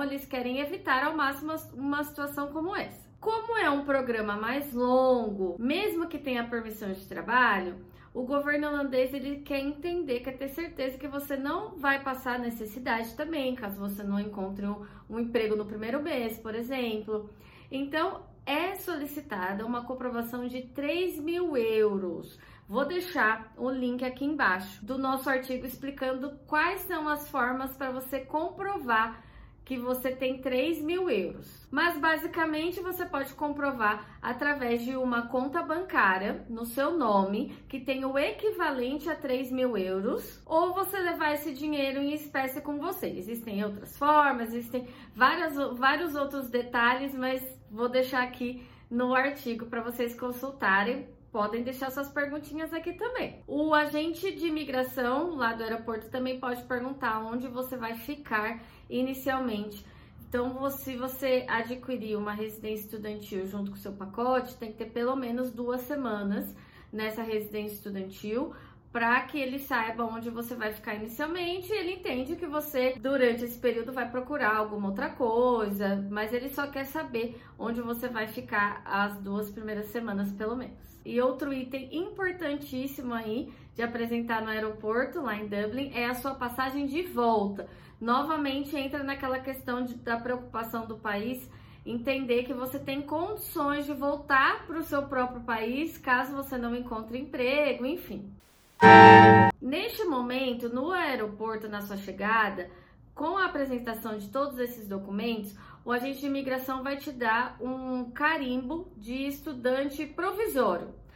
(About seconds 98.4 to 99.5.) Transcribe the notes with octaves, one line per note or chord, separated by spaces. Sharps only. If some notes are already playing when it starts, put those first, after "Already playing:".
F#2 A2 G3 E4 A4 G5 A#5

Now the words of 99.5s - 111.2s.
Neste momento, no aeroporto, na sua chegada, com a apresentação de todos esses documentos, o agente de imigração vai te dar um carimbo de estudante provisório